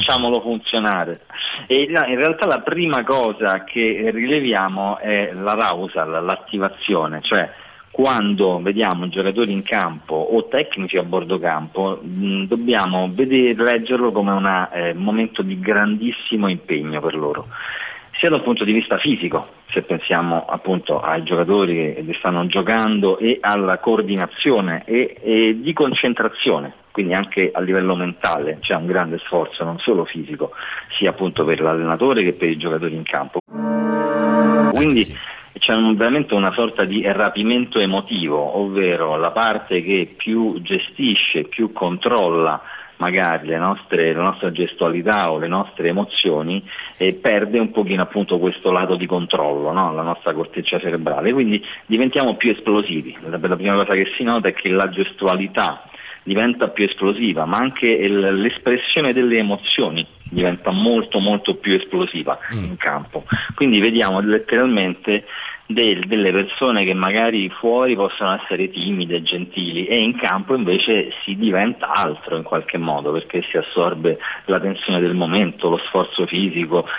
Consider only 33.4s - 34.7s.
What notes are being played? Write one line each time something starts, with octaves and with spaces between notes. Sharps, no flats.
D3 A3 D#4 A#4 D5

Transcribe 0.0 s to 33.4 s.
Facciamolo funzionare. E no, in realtà la prima cosa che rileviamo è l'arousal, l'attivazione, cioè quando vediamo giocatori in campo o tecnici a bordo campo, mh, dobbiamo vedere, leggerlo come un momento di grandissimo impegno per loro sia dal punto di vista fisico, se pensiamo appunto ai giocatori che stanno giocando e alla coordinazione e, e di concentrazione, quindi anche a livello mentale c'è un grande sforzo, non solo fisico, sia appunto per l'allenatore che per i giocatori in campo.